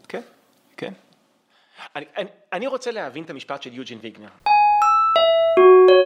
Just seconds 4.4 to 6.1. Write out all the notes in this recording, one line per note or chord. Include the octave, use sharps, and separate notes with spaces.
G#5
E6
E5
F#4
C#5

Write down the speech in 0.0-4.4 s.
כן, כן. אני, אני, אני רוצה להבין את המשפט של יוג'ין ויגנר.